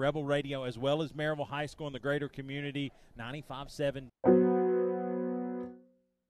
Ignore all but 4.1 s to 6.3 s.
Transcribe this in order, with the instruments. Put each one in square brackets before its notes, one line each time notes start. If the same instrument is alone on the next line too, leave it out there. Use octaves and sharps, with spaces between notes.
[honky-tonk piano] F#3 B3 C5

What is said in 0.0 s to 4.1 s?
Rebel Radio, as well as Maryville High School and the greater community, 95.7